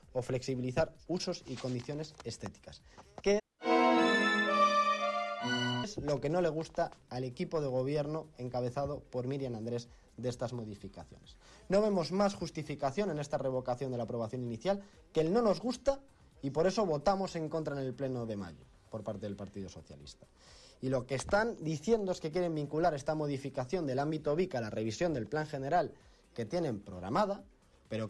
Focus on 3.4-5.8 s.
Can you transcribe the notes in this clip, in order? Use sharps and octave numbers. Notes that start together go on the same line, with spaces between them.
B3 E4 A#4 C5 F#5
G#3 E6 A6
D5 D#5 D6
F5
B2 B5 F#6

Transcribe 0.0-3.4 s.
o flexibilizar usos y condiciones estéticas. ¿Qué